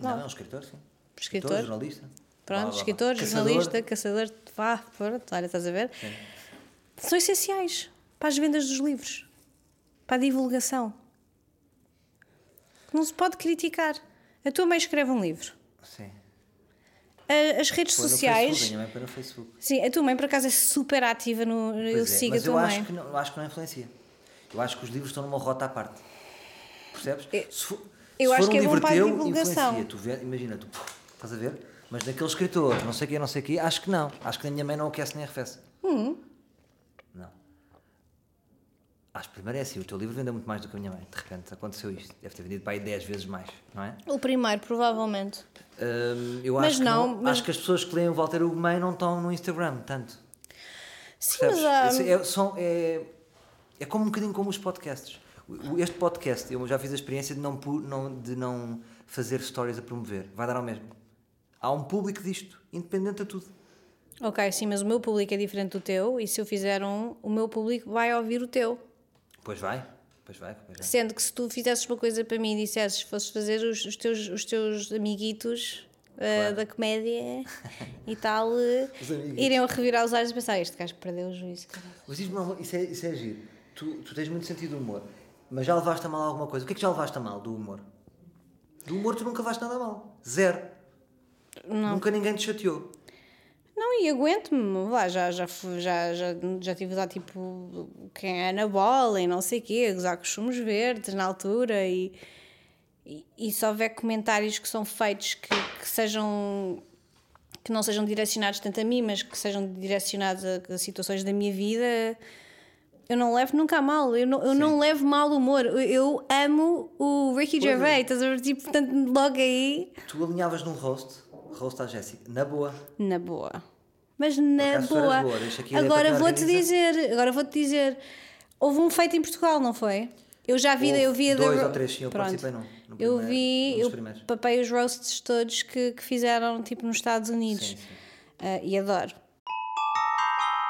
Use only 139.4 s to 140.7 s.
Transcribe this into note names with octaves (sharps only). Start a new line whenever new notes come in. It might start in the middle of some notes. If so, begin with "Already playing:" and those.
A5 B5
G#5 A5 D6 E7
A5 A#5 D#6 E6 A#6 C#7
B5 C#6 D#6 G6 C7 F7
G#5 C#6 D#6 E6 C7 G7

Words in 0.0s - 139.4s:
Não, Não, é um escritor, sim. Escritor? jornalista. Blá, Pronto, blá, blá. escritor, Caçador. jornalista, caçador, vá, pronto, olha, estás a ver? São essenciais para as vendas dos livros, para a divulgação. Não se pode criticar. A tua mãe escreve um livro. Sim. A- As redes no sociais. Facebook, a minha mãe foi no Facebook. Sim, a tua mãe por acaso é super ativa no. eu Pois é, sigo a mas eu tua acho mãe. que, não, eu acho que não influencia. Eu acho que os livros estão numa rota à parte. Percebes? Eu- se for, eu se acho for que um é bom para a divulgação. Tu vê, imagina, tu estás a ver? Mas daquele escritor, não sei o quê, não sei o quê, acho que não. Acho que a minha mãe não aquece nem arrefece. Hum. Não. Acho que primeiro é assim, o teu livro vendeu muito mais do que a minha mãe. De repente aconteceu isto. Deve ter vendido para aí 10 vezes mais, não é? O primeiro, provavelmente. Hum, eu Mas acho que não, não, mas- acho que as pessoas que leem o Walter Hugo Mãe não estão no Instagram tanto. Sim, Percebes? mas há. É, são- é, é como um bocadinho como os podcasts. Este podcast, eu já fiz a experiência de não, não- de não fazer stories a promover. Vai dar ao mesmo. Há um público disto, independente de tudo. Ok, sim, mas o meu público é diferente do teu e se eu fizer um, o meu público vai ouvir o teu. Pois vai, pois vai, pois vai. Sendo que se tu fizesses uma coisa para mim e dissesses, fosses fazer os, os teus, os teus amiguitos eh, Claro. da comédia e tal, eh, iriam revirar os olhos e pensar: este gajo perdeu o juízo. caralho." Mas diz-me, isso é, isso é giro. Tu, tu tens muito sentido de humor, mas já levaste a mal alguma coisa? O que é que já levaste a mal do humor? Do humor tu nunca levaste nada a mal. Zero. Nunca ninguém te chateou. Não, e aguento-me, lá, já, já, já, já, já tive lá tipo quem é na bola e não sei o quê, a gozar com os sumos verdes na altura e, e, e se houver comentários que são feitos que, que sejam que não sejam direcionados tanto a mim, mas que sejam direcionados a, a situações da minha vida, eu não levo nunca a mal, eu não, eu não levo mal humor, eu, eu amo o Ricky Pois é. Gervais, estás a ver? Tipo, portanto, logo aí, Tu alinhavas num roast, roast à Jéssica, na boa. Na boa. Mas na boa. boa, agora vou-te dizer, agora vou-te dizer, houve um feito em Portugal, não foi? Eu já vi, Houve eu vi dois da- ou três, sim, eu participei num- no eu primeiro- vi, eu primeiros. papei os roasts todos que, que fizeram tipo nos Estados Unidos. Sim, sim. Ah, e adoro.